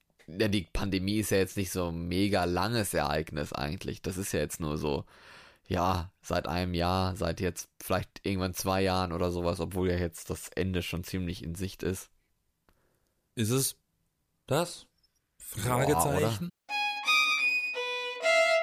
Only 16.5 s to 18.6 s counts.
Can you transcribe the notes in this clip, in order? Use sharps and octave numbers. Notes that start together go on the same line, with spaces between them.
G#5
D6 D#6
D#7
B4
E5 F5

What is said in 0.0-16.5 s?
ja, die Pandemie ist ja jetzt nicht so ein mega langes Ereignis eigentlich. Das ist ja jetzt nur so, ja, seit einem Jahr, seit jetzt vielleicht irgendwann zwei Jahren oder sowas, obwohl ja jetzt das Ende schon ziemlich in Sicht ist. Ist es das? Fragezeichen?